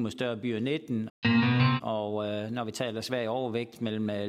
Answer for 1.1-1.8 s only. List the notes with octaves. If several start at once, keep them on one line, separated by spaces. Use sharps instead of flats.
A#2 A#3
B2 B3
C3 C4